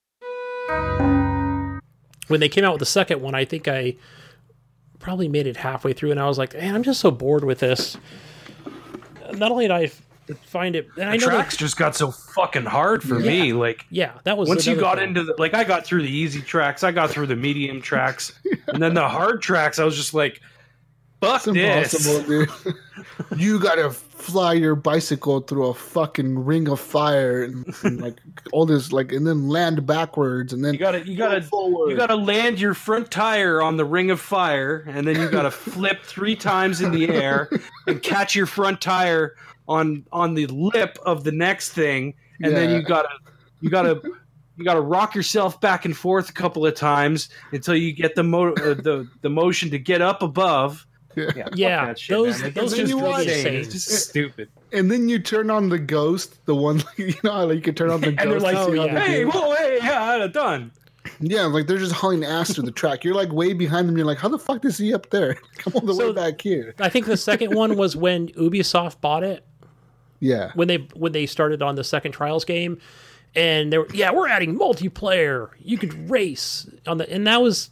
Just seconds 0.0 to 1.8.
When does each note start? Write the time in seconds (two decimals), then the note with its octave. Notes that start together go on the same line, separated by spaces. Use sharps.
0.22 B4
0.68 C#2 F#2 D#4
1.00 C#4